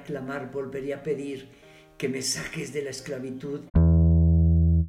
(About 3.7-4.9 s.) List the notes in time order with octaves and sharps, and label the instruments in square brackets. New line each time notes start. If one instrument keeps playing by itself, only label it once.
[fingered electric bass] E2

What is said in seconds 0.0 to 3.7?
clamar, volveré a pedir que me saques de la esclavitud